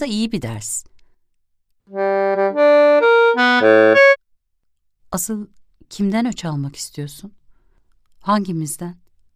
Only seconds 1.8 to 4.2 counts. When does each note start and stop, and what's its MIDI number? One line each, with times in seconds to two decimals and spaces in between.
1.90 2.35 55
2.36 2.48 55
2.53 2.97 62
3.01 3.31 70
3.37 3.59 59
3.61 3.93 45
3.95 4.14 73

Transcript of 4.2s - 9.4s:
Asıl kimden öç almak istiyorsun? Hangimizden?